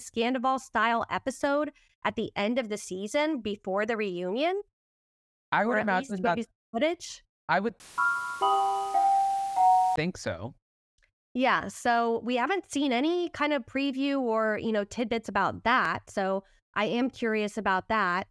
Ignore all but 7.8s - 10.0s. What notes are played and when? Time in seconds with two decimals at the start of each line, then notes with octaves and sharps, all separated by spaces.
7.98 B5 C#6 E6 F6
8.41 G4 E5 G5 B5 D#6 F#7
8.94 F5 G5
9.56 F#5 A#5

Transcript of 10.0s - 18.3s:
think so. Yeah, so we haven't seen any kind of preview or, you know, tidbits about that. So I am curious about that.